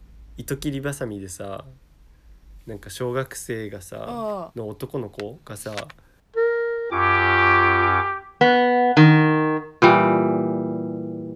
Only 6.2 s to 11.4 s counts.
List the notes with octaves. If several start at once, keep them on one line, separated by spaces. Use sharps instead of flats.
A#4
F#2 C#4 F4 G4 D6
B3
D#3
A#2 E3 G3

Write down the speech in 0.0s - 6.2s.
糸切りばさみでさなんか小学生がさあの男の子がさ